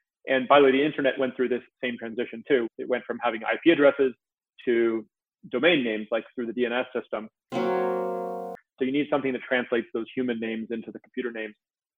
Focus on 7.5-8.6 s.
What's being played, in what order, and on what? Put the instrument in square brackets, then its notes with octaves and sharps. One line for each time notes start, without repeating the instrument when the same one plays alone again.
[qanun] F#3 A#3 C4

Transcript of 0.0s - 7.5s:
And by the way, the internet went through this same transition too. It went from having IP addresses to domain names, like through the DNS system.